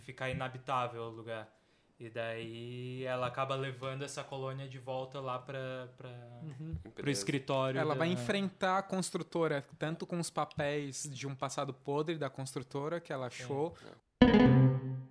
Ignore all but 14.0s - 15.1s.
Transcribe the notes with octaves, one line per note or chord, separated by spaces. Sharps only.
B3
A#3
G#3
B3
C3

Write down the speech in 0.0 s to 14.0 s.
Ficar inabitável o lugar. E daí ela acaba levando essa colônia de volta lá pra, Uhum. Beleza. escritório. Ela da- vai enfrentar a construtora, tanto com os papéis de um passado podre da construtora que ela achou, É.